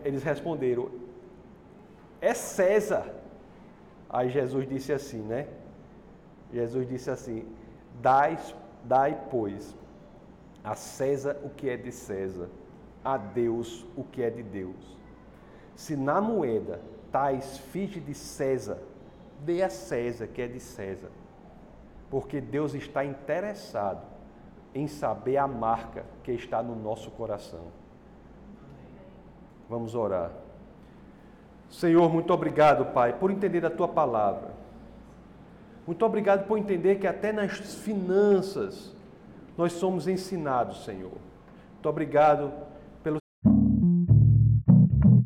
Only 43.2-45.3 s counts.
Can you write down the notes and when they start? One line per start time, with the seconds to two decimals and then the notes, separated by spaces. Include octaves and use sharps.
43.45 D1 G#3 A#3 C#4
43.82 F3
44.08 C2 A2 D3
44.68 B2 D#3 F#3 A#3
44.90 D1 C#2
45.04 B2 E3 G3 G#3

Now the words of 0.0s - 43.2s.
eles responderam: É César. Aí Jesus disse assim, né? Jesus disse assim: Dai, dai pois, a César o que é de César, a Deus o que é de Deus. Se na moeda tais esfinge de César, dê a César que é de César, porque Deus está interessado em saber a marca que está no nosso coração. Vamos orar. Senhor, muito obrigado, Pai, por entender a tua palavra. Muito obrigado por entender que até nas finanças nós somos ensinados, Senhor. Muito obrigado pelo